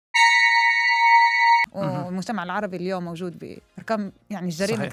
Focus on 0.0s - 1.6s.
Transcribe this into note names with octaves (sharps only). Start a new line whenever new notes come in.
A#5 B6 C#7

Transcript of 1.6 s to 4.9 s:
والمجتمع العربي اليوم موجود بارقام يعني الجريمة صحيح.